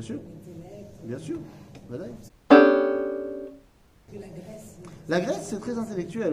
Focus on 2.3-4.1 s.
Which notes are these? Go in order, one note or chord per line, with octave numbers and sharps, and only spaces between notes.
B3 C#4 D4 G4 A4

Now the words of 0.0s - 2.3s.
sûr. L'intellect. Bien sûr. Voilà. Parce